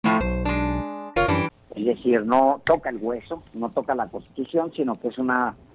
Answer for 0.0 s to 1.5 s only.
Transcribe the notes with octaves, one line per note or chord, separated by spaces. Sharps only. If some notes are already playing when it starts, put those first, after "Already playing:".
F2 A2 F3 A3
B1 C5
G#3 D4
F#1 F4 A#4 C#5
F#2 E3 G3 D4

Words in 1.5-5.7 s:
es decir, no toca el hueso, no toca la constitución, sino que es una